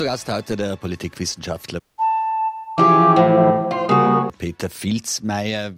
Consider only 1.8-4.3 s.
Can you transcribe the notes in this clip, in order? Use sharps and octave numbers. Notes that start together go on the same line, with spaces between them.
A5
E3 F3 C#4 E4 G4 G#4 D6
A2 C5
F4 C5
C#3 G3 A#3 F#4 D#6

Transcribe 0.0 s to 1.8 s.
Gast heute der Politikwissenschaftler